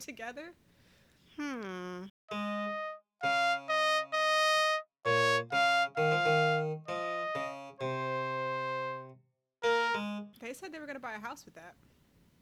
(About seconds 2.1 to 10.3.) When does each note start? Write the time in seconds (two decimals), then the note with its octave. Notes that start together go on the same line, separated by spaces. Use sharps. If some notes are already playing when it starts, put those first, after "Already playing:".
2.31 G#3 D#5
3.23 C#3 F5
3.69 D#5
4.14 D#5
5.06 A#2 C#5
5.52 C#3 F5
5.97 D#3 F5
6.11 F3
6.25 D#3
6.88 F3 D#5
7.35 C#3
7.81 C3 C5
9.63 A#3 A#4
9.94 G#3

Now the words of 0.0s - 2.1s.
together? Hmm.